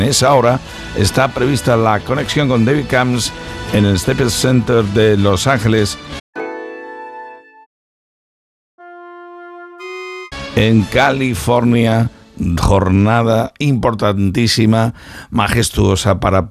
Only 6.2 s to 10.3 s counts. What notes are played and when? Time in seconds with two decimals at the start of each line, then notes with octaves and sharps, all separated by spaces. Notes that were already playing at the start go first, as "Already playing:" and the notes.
6.36 B2 C#4 E4 F#4 A4 G5 A5
8.79 F4
9.80 F#4 C6 D#6